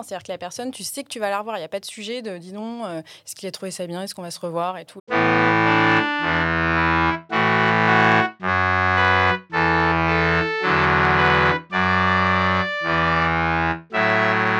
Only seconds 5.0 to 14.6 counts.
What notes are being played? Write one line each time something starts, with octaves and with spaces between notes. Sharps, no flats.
A2 E3 B3
D4
E2 E3
E4
A2 E3 F#4
F#4
F#2 F#3
B4
E2 E3 A4
A4
E2 D3 F#3
B4
F#2 F#3 D5
E2 E3
A2 F#3 E5